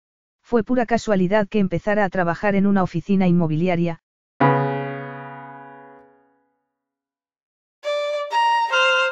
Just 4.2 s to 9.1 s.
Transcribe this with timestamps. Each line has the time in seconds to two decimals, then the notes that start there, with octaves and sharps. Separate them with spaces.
4.40 C#3 B3
7.84 D5
8.31 A#5
8.72 C5 F6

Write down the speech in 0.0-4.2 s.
Fue pura casualidad que empezara a trabajar en una oficina inmobiliaria,